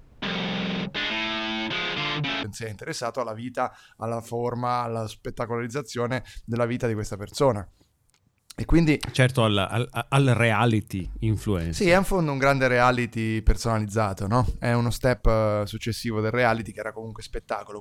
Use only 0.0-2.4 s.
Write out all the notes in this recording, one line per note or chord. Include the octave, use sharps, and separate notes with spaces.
C2 F2
G#3 D4
A2
F3 G#3
D3 F4
C#3 A3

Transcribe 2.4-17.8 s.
in sé, è interessato alla vita, alla forma, alla spettacolarizzazione della vita di questa persona. E quindi Certo, al, al- al reality influencer. sì, è in fondo un grande reality personalizzato, no? È uno step eh, successivo del reality che era comunque spettacolo.